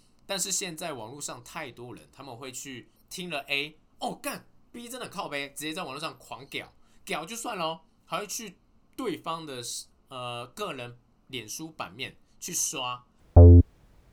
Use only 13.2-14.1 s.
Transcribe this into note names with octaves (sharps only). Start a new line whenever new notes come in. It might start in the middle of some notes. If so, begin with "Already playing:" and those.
F2